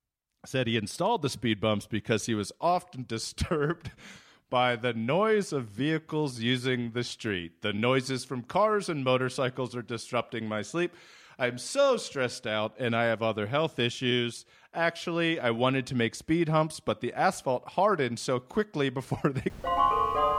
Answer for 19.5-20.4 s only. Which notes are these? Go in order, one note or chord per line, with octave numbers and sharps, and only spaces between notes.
C5 F5 C6
G#5 C6 C#6
A4 A#4
A4 D5 F#5 C6 D#6